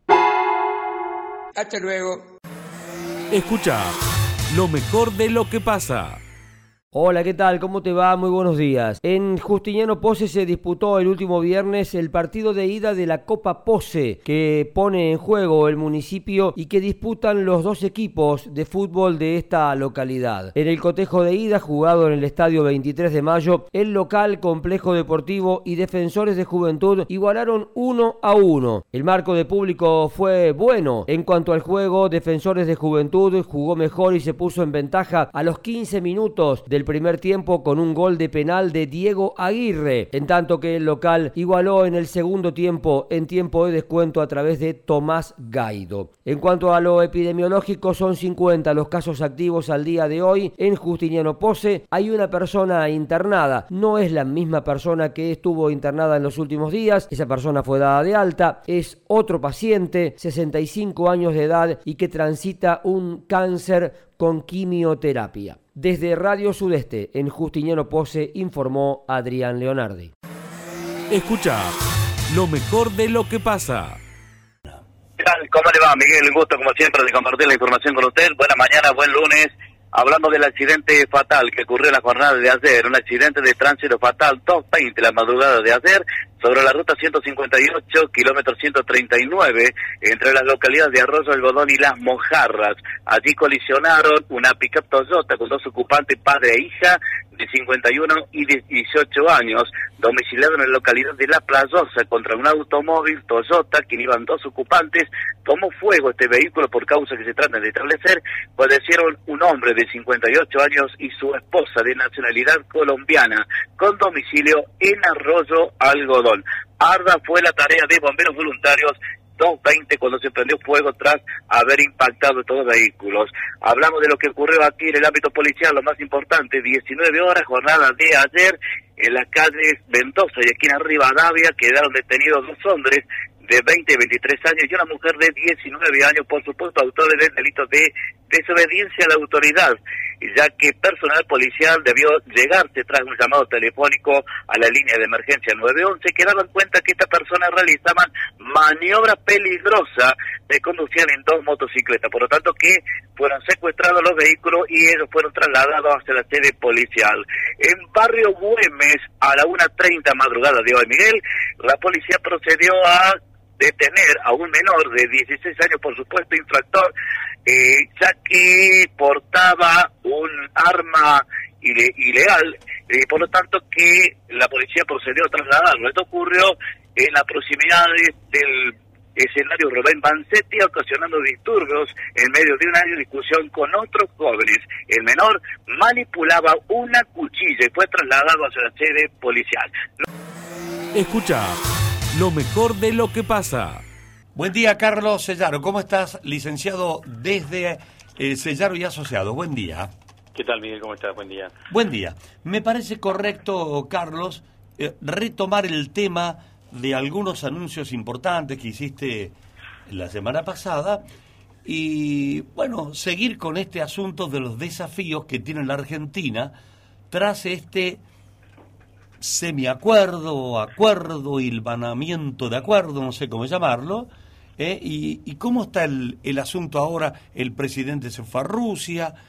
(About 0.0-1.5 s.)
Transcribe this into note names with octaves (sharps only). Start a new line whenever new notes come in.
F4 F#4 G#4 G#5 A5 B5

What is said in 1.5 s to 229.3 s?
Hasta luego. Escucha lo mejor de lo que pasa. Hola, ¿qué tal? ¿Cómo te va? Muy buenos días. En Justiniano Pose se disputó el último viernes el partido de ida de la Copa Pose, que pone en juego el municipio y que disputan los dos equipos de fútbol de esta localidad. En el cotejo de ida, jugado en el estadio 23 de mayo, el local, complejo deportivo y defensores de juventud igualaron uno a uno. El marco de público fue bueno. En cuanto al juego, defensores de juventud jugó mejor y se puso en ventaja a los 15 minutos del primer tiempo con un gol de penal de Diego Aguirre, en tanto que el local igualó en el segundo tiempo en tiempo de descuento a través de Tomás Gaido. En cuanto a lo epidemiológico, son 50 los casos activos al día de hoy. En Justiniano Pose hay una persona internada, no es la misma persona que estuvo internada en los últimos días, esa persona fue dada de alta, es otro paciente, 65 años de edad y que transita un cáncer con quimioterapia. Desde Radio Sudeste, en Justiniano Pose, informó Adrián Leonardi. Escucha lo mejor de lo que pasa. ¿Cómo le va, Miguel? Un gusto, como siempre, de compartir la información con usted. Buena mañana, buen lunes. Hablando del accidente fatal que ocurrió en la jornada de ayer, un accidente de tránsito fatal, 220 la madrugada de ayer, sobre la ruta 158, kilómetro 139, entre las localidades de Arroyo Algodón y Las Mojarras. Allí colisionaron una pickup Toyota con dos ocupantes, padre e hija, de 51 y 18 años, domiciliado en la localidad de La Playosa, contra un automóvil Toyota, que iban dos ocupantes. Tomó fuego este vehículo por causa que se trata de establecer. Padecieron un hombre de 58 años y su esposa de nacionalidad colombiana, con domicilio en Arroyo Algodón. Arda fue la tarea de bomberos voluntarios 2.20 cuando se prendió fuego tras haber impactado estos vehículos. Hablamos de lo que ocurrió aquí en el ámbito policial, lo más importante, 19 horas, jornada de ayer, en las calles Mendoza y aquí en Rivadavia quedaron detenidos dos hombres de 20 y 23 años y una mujer de 19 años, por supuesto, autores del delito de desobediencia a la autoridad. ya que personal policial debió llegarse tras un llamado telefónico a la línea de emergencia 911 que daban cuenta que estas personas realizaban maniobra peligrosa de conducir en dos motocicletas, por lo tanto que fueron secuestrados los vehículos y ellos fueron trasladados hacia la sede policial. En barrio Güemes, a la 1.30 madrugada de hoy, Miguel, la policía procedió a detener a un menor de 16 años, por supuesto, infractor, eh, ya que portaba un arma ilegal, eh, por lo tanto que la policía procedió a trasladarlo. Esto ocurrió en las proximidades del escenario Rubén Bansetti, ocasionando disturbios en medio de una discusión con otros jóvenes. El menor manipulaba una cuchilla y fue trasladado hacia la sede policial. Escucha lo mejor de lo que pasa. Buen día, Carlos Sellaro. ¿Cómo estás, licenciado desde eh, Sellaro y Asociado? Buen día. ¿Qué tal, Miguel? ¿Cómo estás? Buen día. Buen día. Me parece correcto, Carlos, eh, retomar el tema de algunos anuncios importantes que hiciste la semana pasada y, bueno, seguir con este asunto de los desafíos que tiene la Argentina tras este semiacuerdo, acuerdo, hilvanamiento de acuerdo, no sé cómo llamarlo, ¿eh? y, cómo está el, el, asunto ahora, el presidente se fue a Rusia,